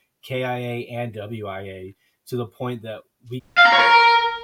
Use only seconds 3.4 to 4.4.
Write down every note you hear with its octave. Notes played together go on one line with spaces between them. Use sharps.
F5
A#5
C#5
A#4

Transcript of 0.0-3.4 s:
KIA and WIA, to the point that we